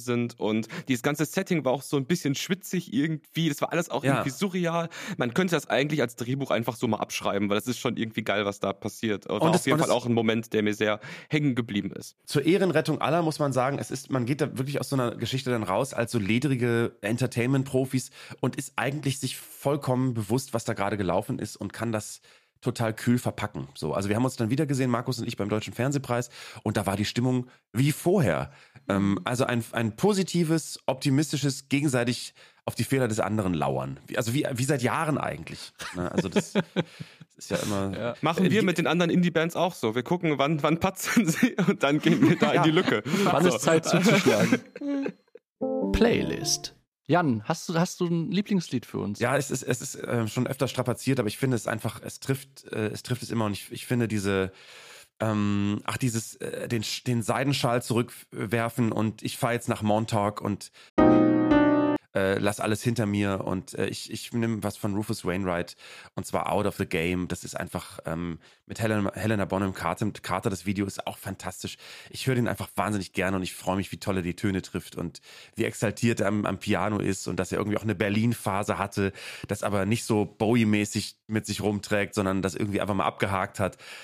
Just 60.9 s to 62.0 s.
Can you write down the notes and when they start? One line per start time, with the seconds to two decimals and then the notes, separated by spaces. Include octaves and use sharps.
60.98 B2 F#3 A3 C4 D#4 F4
61.51 D4